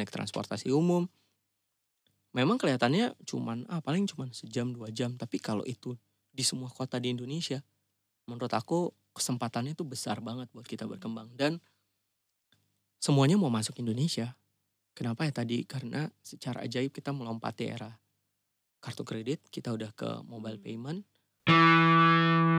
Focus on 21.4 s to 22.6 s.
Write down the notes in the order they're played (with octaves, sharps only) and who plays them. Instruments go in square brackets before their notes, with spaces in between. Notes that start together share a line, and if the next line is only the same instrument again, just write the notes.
[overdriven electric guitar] E3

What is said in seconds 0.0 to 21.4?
naik transportasi umum. Memang kelihatannya cuman ah paling cuman sejam dua jam. Tapi kalau itu di semua kota di Indonesia menurut aku kesempatannya tuh besar banget buat kita berkembang. Dan semuanya mau masuk Indonesia. Kenapa ya tadi? Karena secara ajaib kita melompati era kartu kredit kita udah ke mobile Hmm. payment